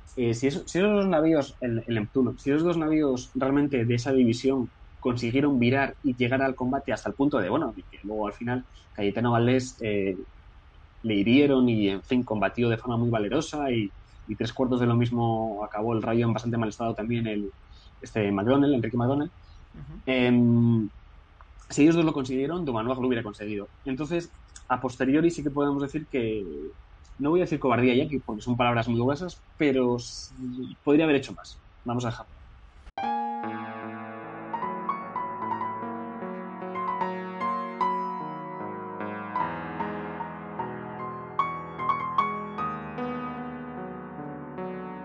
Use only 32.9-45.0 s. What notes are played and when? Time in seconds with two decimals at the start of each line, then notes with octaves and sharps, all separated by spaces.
32.98 G5
33.03 A#3 G#5
33.43 A2
33.83 A2
34.23 A1
34.53 A#5
34.62 F#3 B5
34.89 C#6
35.02 A1
35.16 B5
35.42 A2 B5
35.51 A#5
35.61 B5
35.82 A#3
36.22 F#3
36.62 F#3
36.75 C6
36.88 B5
37.01 F#3 A#5
37.41 A#3 C6
37.81 F#3 B5
38.20 D#3
38.60 G#2
39.00 G#2
39.35 B5
39.40 E2 A#5
39.80 G#3 A#5
40.19 E2 A#5
40.59 B2 A#5
40.99 B2 C6
41.39 E2 C#6
41.78 B2 C6
41.89 C#6
42.00 C6
42.18 G#3 C#6
42.58 D#2 D#6
42.98 B3
43.38 B3
43.77 F#3
44.18 D3
44.58 F#3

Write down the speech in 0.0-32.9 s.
Eh, si, esos, si, esos dos navíos, el, el, Neptuno, si esos dos navíos realmente de esa división consiguieron virar y llegar al combate hasta el punto de, bueno, que luego al final Cayetano Valdés eh, le hirieron y, en fin, combatió de forma muy valerosa y, tres cuartos de lo mismo acabó el rayo en bastante mal estado también el este McDonnell, Enrique McDonnell. Em, si ellos dos lo consiguieron, Dumanoir lo hubiera conseguido. Entonces, a posteriori sí que podemos decir que, no voy a decir cobardía ya, porque son palabras muy gruesas, pero podría haber hecho más. Vamos a dejarlo.